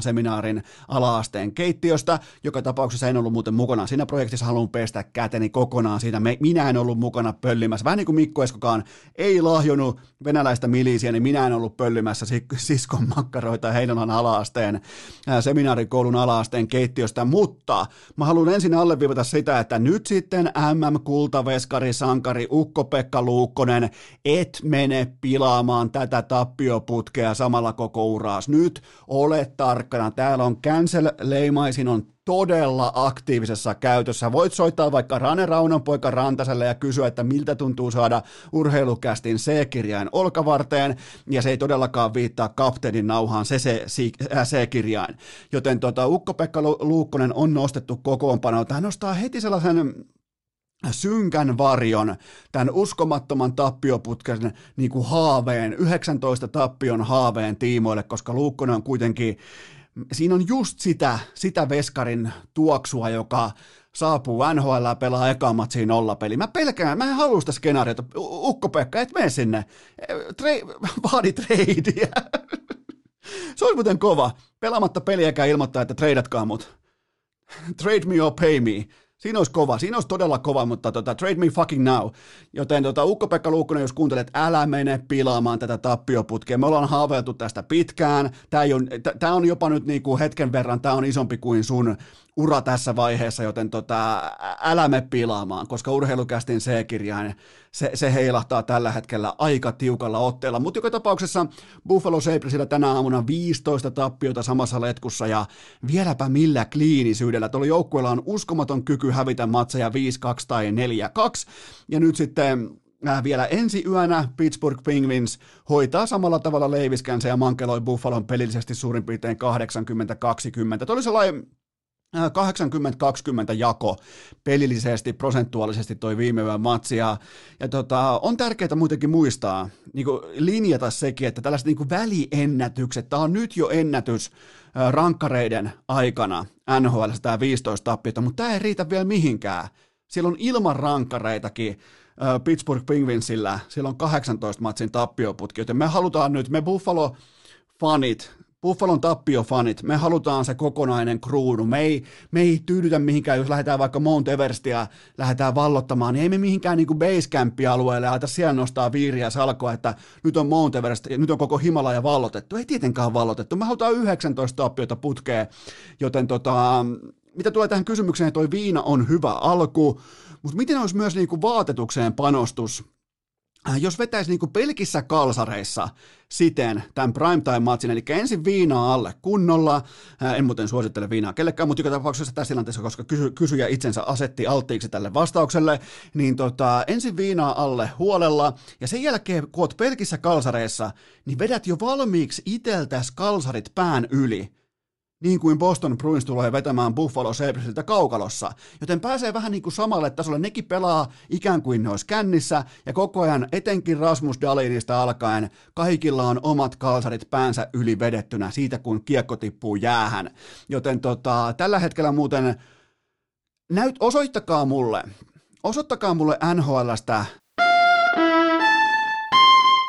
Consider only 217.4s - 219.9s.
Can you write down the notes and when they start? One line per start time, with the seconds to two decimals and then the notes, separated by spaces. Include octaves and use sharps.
217.59 F5
218.16 E4
218.62 A5
219.32 C6